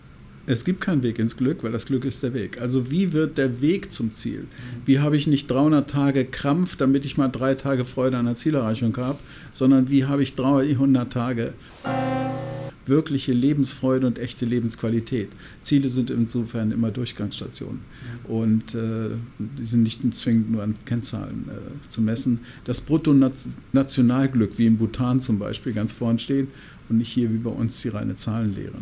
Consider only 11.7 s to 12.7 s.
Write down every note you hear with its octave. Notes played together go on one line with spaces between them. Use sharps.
D#2 B2 C4 F6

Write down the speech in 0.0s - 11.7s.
es gibt keinen Weg ins Glück, weil das Glück ist der Weg. Also wie wird der Weg zum Ziel? Wie habe ich nicht 300 Tage Krampf, damit ich mal drei Tage Freude an der Zielerreichung habe, sondern wie habe ich 300 Tage